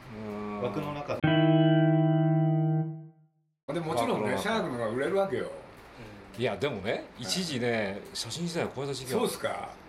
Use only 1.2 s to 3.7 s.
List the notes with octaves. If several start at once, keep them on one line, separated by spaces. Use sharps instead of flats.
D#3 E4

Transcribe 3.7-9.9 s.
でもちろんねシャークのが売れるわけよいやでもね一時ね写真時代を超えた時期が。そうですか？